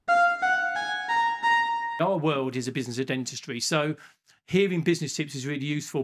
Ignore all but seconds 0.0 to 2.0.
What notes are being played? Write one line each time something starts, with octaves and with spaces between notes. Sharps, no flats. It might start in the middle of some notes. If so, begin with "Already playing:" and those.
F5
F#5
G#5
A#5
A#5